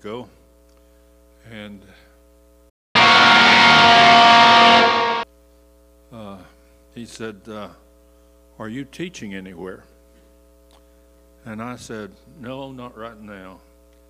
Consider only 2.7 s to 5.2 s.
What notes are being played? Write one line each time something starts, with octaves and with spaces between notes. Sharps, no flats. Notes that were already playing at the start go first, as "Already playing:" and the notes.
A#3 F#4